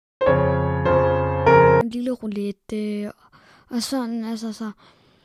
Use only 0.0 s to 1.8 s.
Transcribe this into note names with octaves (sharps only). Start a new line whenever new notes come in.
C5
F2 C#3 F3 C#5
F2 C#3 F3 C5
F2 C#3 F3 A#4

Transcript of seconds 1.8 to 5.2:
en lille roulette, og, og sådan, altså så,